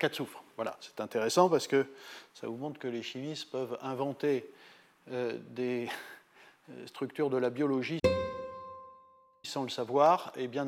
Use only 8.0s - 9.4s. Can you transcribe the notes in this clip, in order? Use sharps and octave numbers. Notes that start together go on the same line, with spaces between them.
C5